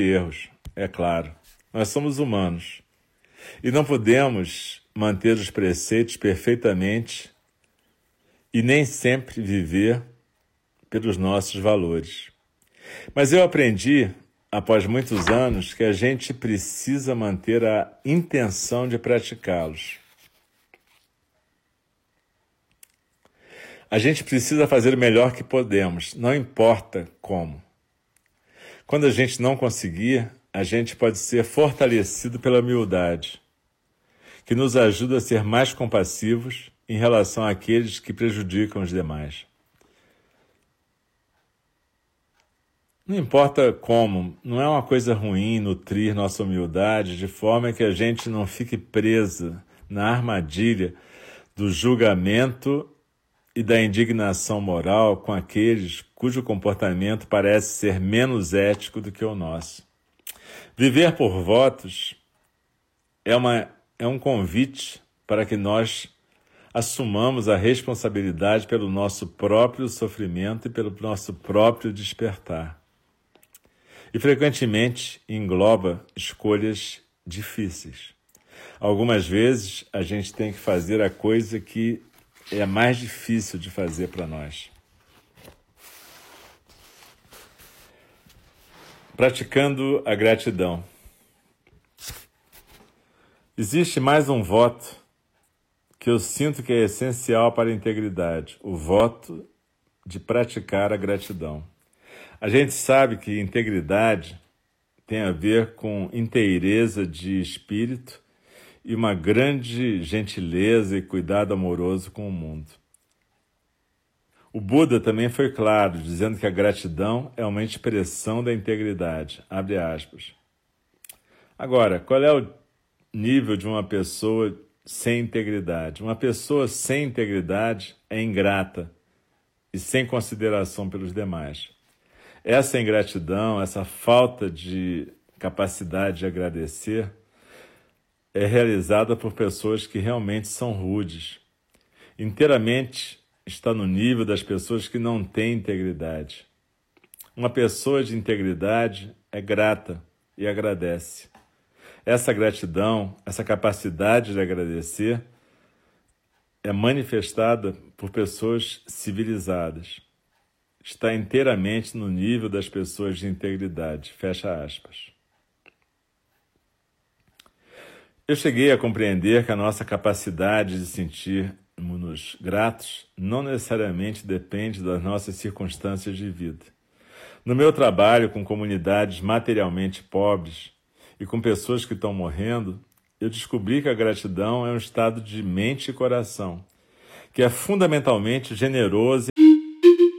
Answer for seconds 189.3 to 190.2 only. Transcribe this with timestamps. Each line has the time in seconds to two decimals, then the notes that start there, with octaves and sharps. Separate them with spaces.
189.38 D#4
189.83 F4
189.98 F4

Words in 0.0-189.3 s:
erros, é claro. Nós somos humanos e não podemos manter os preceitos perfeitamente e nem sempre viver pelos nossos valores. Mas eu aprendi, após muitos anos, que a gente precisa manter a intenção de praticá-los. A gente precisa fazer o melhor que podemos, não importa como. Quando a gente não conseguir, a gente pode ser fortalecido pela humildade, que nos ajuda a ser mais compassivos em relação àqueles que prejudicam os demais. Não importa como, não é uma coisa ruim nutrir nossa humildade de forma que a gente não fique presa na armadilha do julgamento e da indignação moral com aqueles cujo comportamento parece ser menos ético do que o nosso. Viver por votos é, uma, é um convite para que nós assumamos a responsabilidade pelo nosso próprio sofrimento e pelo nosso próprio despertar. E frequentemente engloba escolhas difíceis. Algumas vezes a gente tem que fazer a coisa que é mais difícil de fazer para nós. Praticando a gratidão. Existe mais um voto que eu sinto que é essencial para a integridade: o voto de praticar a gratidão. A gente sabe que integridade tem a ver com inteireza de espírito e uma grande gentileza e cuidado amoroso com o mundo. O Buda também foi claro, dizendo que a gratidão é uma expressão da integridade. Abre aspas. Agora, qual é o nível de uma pessoa sem integridade? Uma pessoa sem integridade é ingrata e sem consideração pelos demais. Essa ingratidão, essa falta de capacidade de agradecer, é realizada por pessoas que realmente são rudes. Inteiramente está no nível das pessoas que não têm integridade. Uma pessoa de integridade é grata e agradece. Essa gratidão, essa capacidade de agradecer, é manifestada por pessoas civilizadas. Está inteiramente no nível das pessoas de integridade. Fecha aspas. Eu cheguei a compreender que a nossa capacidade de gratos não necessariamente depende das nossas circunstâncias de vida. No meu trabalho com comunidades materialmente pobres e com pessoas que estão morrendo, eu descobri que a gratidão é um estado de mente e coração, que é fundamentalmente generoso